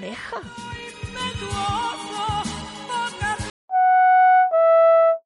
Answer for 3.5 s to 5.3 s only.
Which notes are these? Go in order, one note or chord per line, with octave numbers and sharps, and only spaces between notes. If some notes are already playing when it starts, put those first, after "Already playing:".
F#5
E5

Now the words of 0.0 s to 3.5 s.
oreja.